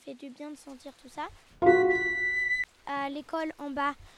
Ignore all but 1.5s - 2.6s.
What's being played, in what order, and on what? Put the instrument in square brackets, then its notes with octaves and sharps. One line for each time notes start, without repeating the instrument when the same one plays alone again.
[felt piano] F4
[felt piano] F#4 [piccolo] B6
[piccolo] B6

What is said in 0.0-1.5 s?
fait du bien de sentir tout ça.